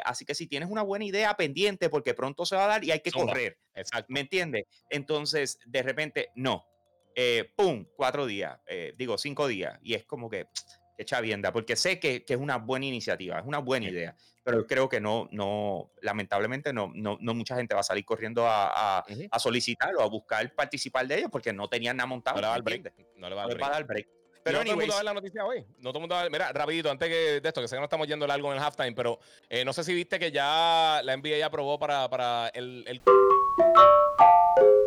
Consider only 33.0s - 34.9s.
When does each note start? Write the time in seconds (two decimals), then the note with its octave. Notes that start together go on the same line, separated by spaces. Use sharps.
33.07 G4 B4 C6 D6
33.30 C#6
33.58 F4 E5
33.75 D5 C#6 E6
34.19 F5 G5 A5 D6
34.57 G#4 C5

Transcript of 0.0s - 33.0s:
Así que si tienes una buena idea pendiente, porque pronto se va a dar y hay que correr. Exacto. ¿Me entiendes? Entonces, de repente, no. Eh, ¡Pum! Cuatro días. digo, cinco días. Y es como que que chavienda, porque sé que, es una buena iniciativa, es una buena idea, pero creo que no, no, lamentablemente no, no, mucha gente va a salir corriendo a, a, a solicitar o a buscar participar de ellos porque no tenían nada montado. No le va a dar break. No le va a dar break. Pero no todo el mundo va a ver la noticia hoy. No todo el mundo va a ver. Mira, rapidito, antes que de esto, que sé que no estamos yendo largo en el halftime, pero eh, no sé si viste que ya la NBA ya aprobó para, para el, el,